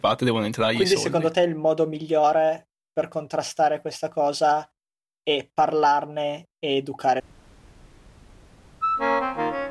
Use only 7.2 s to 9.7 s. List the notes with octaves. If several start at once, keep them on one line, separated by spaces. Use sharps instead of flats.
E6
A#3 C#4
C4
D#3 A#3 F4
C#4